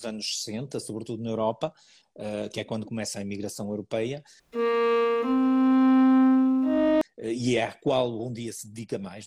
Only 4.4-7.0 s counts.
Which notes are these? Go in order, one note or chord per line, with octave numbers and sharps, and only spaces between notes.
A#3
C4
D#4